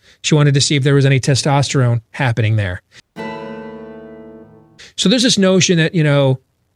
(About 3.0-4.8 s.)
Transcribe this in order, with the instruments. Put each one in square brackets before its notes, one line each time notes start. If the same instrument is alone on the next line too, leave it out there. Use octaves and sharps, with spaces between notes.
[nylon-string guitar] D#2 A2 A3 E4 B4 A5